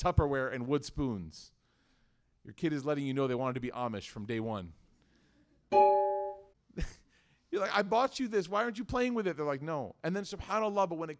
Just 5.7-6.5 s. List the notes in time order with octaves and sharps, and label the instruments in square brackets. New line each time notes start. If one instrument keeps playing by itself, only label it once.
[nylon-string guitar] G4 D5 G#5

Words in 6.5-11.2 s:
You're like, I bought you this. Why aren't you playing with it? They're like, no. And then, subhanAllah, but when it